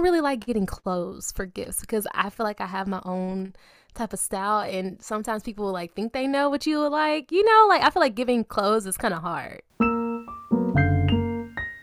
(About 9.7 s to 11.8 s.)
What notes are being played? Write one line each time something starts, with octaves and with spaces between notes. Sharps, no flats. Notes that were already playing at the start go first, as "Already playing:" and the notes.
A#3 E6 E7
D6
F#3 A#3 B3
F#1 D3 F5 G6 C7
A#3 F7
A#6